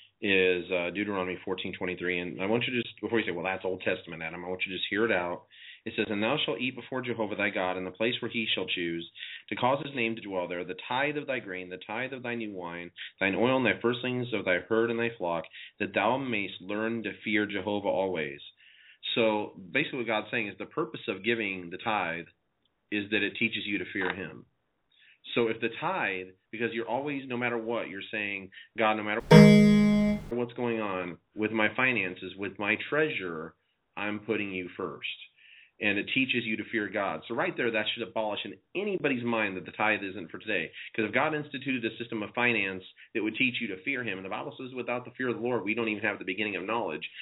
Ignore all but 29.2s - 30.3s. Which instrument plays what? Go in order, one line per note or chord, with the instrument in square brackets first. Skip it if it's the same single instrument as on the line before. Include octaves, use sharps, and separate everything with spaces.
[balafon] D#3 [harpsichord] G#3